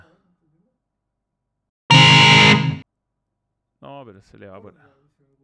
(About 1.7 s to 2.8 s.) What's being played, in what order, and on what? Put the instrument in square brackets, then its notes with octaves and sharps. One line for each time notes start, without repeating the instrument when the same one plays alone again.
[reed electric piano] C3 D#3 C4 [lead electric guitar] G#3 A#4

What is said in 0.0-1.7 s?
¿Estaba entendiendo?